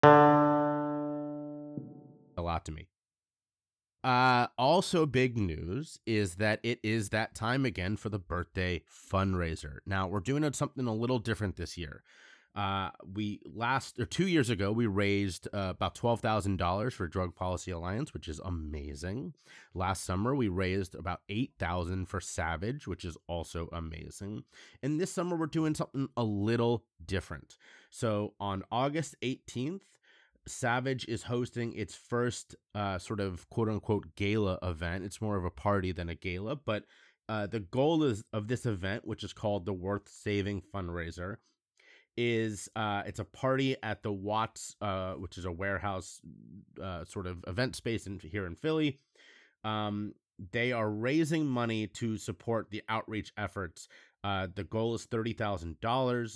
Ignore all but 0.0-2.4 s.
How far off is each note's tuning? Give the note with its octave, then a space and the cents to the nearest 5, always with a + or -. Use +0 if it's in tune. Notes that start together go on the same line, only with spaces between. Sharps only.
D3 +5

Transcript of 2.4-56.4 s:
a lot to me. Uh, also, big news is that it is that time again for the birthday fundraiser. Now, we're doing something a little different this year. Uh, we last or two years ago, we raised uh, about twelve thousand dollars for Drug Policy Alliance, which is amazing. Last summer, we raised about eight thousand for Savage, which is also amazing. And this summer, we're doing something a little different. So on August eighteenth, Savage is hosting its first uh, sort of quote unquote gala event. It's more of a party than a gala, but uh, the goal is of this event, which is called the Worth Saving Fundraiser, is uh, it's a party at the Watts, uh, which is a warehouse uh, sort of event space in, here in Philly. Um, they are raising money to support the outreach efforts uh, the goal is thirty thousand dollars,